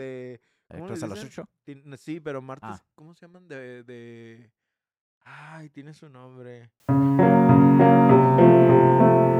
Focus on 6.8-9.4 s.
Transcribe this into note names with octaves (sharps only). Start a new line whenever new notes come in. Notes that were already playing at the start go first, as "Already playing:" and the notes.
C#3
F#3 A#3
C#3
F#3 A#3
C3
F3 A3
C3
F3 A3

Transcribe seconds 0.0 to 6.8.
de- Eh, ¿cómo ¿crees les a las dicen? ocho? Tien- Sí, pero martes. Ah. ¿Cómo se llaman? De, de. Ay, tiene su nombre.